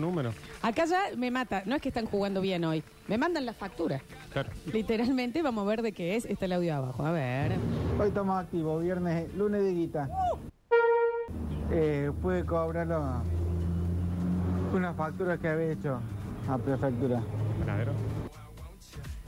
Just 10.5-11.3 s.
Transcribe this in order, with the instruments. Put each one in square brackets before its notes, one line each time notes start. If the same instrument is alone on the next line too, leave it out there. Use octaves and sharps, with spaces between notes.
[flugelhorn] A#4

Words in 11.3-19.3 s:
Eh, pude cobrarlo una factura que había hecho a prefectura. ¿Verdadero?